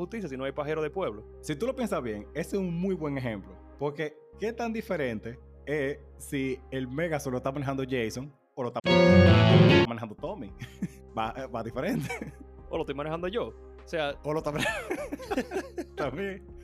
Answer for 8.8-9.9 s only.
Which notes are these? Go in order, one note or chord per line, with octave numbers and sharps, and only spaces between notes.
F3 B3 G4 C#5 A#5
F#2 B2
E2 A2 E3
D#3 F3 G3 F#4 G#4 C5
C4 C#4 F4 F#4 A4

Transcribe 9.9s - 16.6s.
manejando Tommy? va, va diferente. O lo estoy manejando yo. O sea, O lo está manejando. también,